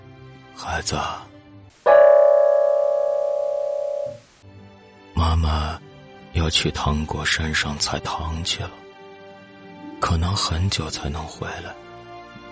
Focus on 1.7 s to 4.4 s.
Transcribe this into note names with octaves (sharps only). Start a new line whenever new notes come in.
B4 C#5 D5 E5 G#5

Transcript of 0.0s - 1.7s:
：“孩子，